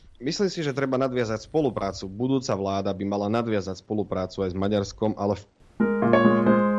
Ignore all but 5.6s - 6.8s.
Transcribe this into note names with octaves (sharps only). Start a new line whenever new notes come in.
G#3 A#4
A#2
C#5
G#3
G#3 C5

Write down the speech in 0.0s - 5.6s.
myslím si, že treba nadviazať spoluprácu. Budúca vláda by mala nadviazať spoluprácu aj s Maďarskom, ale v